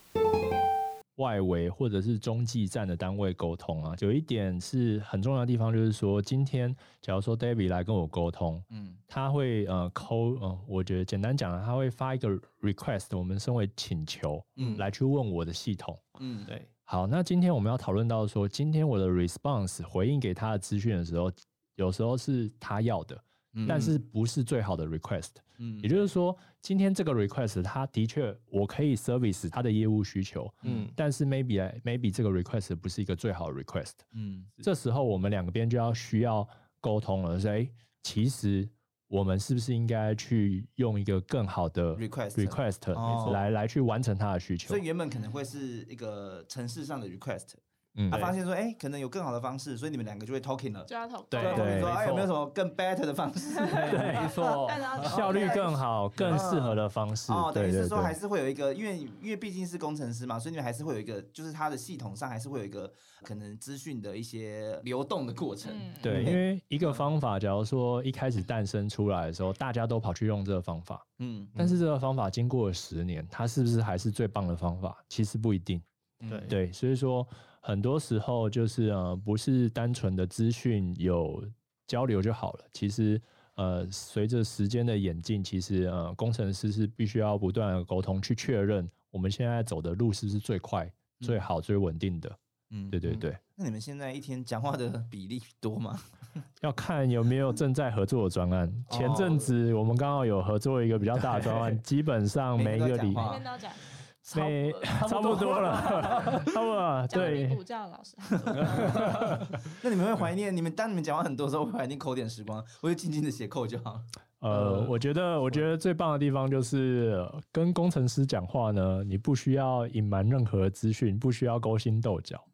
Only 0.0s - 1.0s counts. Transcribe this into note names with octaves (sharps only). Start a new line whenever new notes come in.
A4
A5
G#5
C5
G5